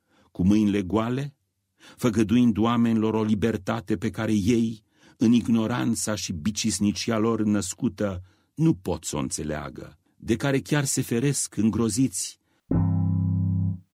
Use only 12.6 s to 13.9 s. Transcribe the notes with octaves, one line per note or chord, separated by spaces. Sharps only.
G2 E3 C4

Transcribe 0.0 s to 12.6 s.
cu mâinile goale, făgăduind oamenilor o libertate pe care ei, în ignoranța și bicisnicia lor născută, nu pot să o înțeleagă, de care chiar se feresc îngroziți